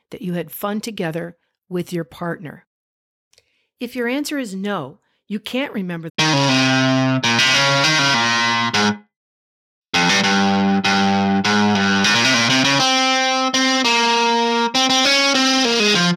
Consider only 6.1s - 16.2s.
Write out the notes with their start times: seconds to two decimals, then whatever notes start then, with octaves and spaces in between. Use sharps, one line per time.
6.19 D#3
6.33 C#3
6.49 C3
7.24 A#2
7.38 C3
7.54 C#3
7.84 D#3
7.99 C#3
8.14 A#2
8.74 G#2
9.94 F2
10.09 G2
10.24 G2
10.84 G2
11.45 G#2
11.75 G2
12.04 G#2
12.14 A#2
12.24 C3
12.34 A#2
12.50 C3
12.64 C#3
12.80 C4
13.54 C4
13.85 A#3
14.75 C4
14.90 C4
15.05 C#4
15.35 C4
15.65 A#3
15.80 G#3
15.95 F3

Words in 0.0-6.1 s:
that you had fun together with your partner? If your answer is no, you can't remember